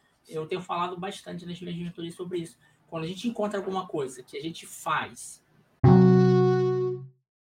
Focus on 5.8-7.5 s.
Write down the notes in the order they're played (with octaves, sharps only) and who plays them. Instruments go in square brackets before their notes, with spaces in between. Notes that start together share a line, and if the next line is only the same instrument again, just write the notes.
[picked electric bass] C3 F#3 [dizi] F#4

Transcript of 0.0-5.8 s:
Eu tenho falado bastante nas minhas mentorias sobre isso. Quando a gente encontra alguma coisa que a gente faz,